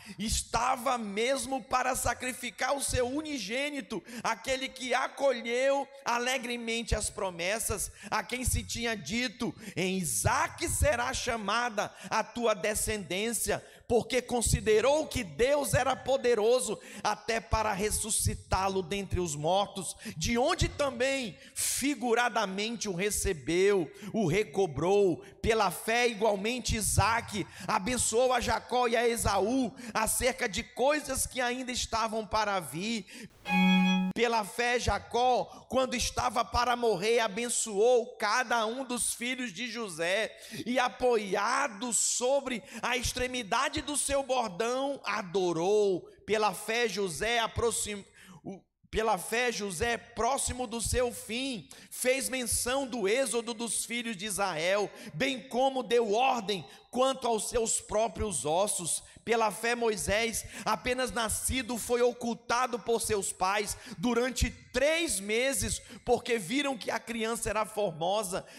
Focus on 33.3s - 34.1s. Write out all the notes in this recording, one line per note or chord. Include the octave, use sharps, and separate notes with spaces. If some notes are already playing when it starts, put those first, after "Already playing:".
F#3 G#5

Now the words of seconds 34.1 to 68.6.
Pela fé, Jacó, quando estava para morrer, abençoou cada um dos filhos de José e, apoiado sobre a extremidade do seu bordão, adorou. Pela fé, José aproximou pela fé, José, próximo do seu fim, fez menção do êxodo dos filhos de Israel, bem como deu ordem quanto aos seus próprios ossos. Pela fé, Moisés, apenas nascido, foi ocultado por seus pais durante três meses, porque viram que a criança era formosa.